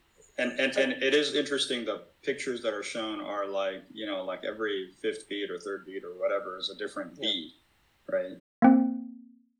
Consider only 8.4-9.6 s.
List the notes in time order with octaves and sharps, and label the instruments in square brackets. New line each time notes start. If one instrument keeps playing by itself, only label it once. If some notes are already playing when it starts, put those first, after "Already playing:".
[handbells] A#3 C4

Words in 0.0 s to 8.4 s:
and and and it is interesting. The pictures that are shown are like you know like every fifth bead or third bead or whatever is a different Yeah. bead, right?